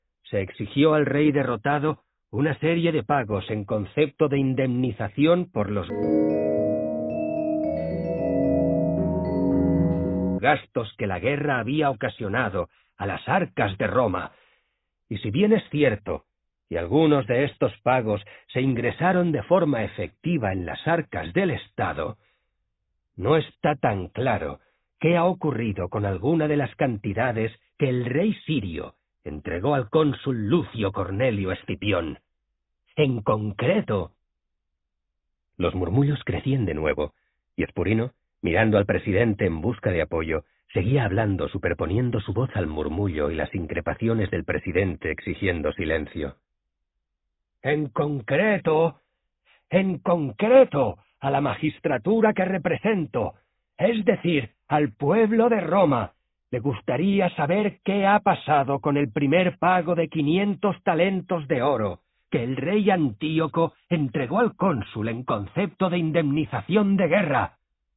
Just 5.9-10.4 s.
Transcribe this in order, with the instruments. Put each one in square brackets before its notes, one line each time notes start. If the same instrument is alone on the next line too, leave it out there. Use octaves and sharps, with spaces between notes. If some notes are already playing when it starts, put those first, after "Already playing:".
Already playing: [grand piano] G#2 A#3 [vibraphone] G#4 B4
[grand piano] D#3 [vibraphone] C#5
[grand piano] D#4 [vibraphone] D#5
[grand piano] G#2
A#3
[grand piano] D#3 [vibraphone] E5
[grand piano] D#4 [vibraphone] D#5
[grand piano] E2 [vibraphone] C#5
[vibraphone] B4
[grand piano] F#3 [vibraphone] B4
[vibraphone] E5
[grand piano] C#3 [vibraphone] D#5
[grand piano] E2 [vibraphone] D#5
[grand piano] E2
F#3
[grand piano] C#3 [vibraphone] B4
[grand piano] E2
F#2
F#3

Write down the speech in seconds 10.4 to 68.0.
gastos que la guerra había ocasionado a las arcas de Roma. Y si bien es cierto, y algunos de estos pagos se ingresaron de forma efectiva en las arcas del Estado, no está tan claro qué ha ocurrido con alguna de las cantidades que el rey sirio entregó al cónsul Lucio Cornelio Escipión. En concreto, los murmullos crecían de nuevo, y Espurino, mirando al presidente en busca de apoyo, seguía hablando superponiendo su voz al murmullo y las increpaciones del presidente exigiendo silencio. En concreto, en concreto, a la magistratura que represento, es decir, al pueblo de Roma, le gustaría saber qué ha pasado con el primer pago de quinientos talentos de oro, que el rey Antíoco entregó al cónsul en concepto de indemnización de guerra.